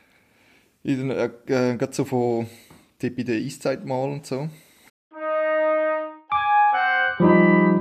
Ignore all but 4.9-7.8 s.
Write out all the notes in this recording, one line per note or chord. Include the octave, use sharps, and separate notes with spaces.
D#4
G#5 D6
C4 C5 F#5
F3 G3 G#3 D#4 G4 B5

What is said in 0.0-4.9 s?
In, äh, äh, so von dort bei der Eiszeit mal und so.